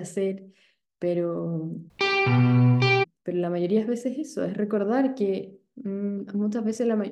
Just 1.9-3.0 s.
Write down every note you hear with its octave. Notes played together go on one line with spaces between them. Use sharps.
G4
B2
G4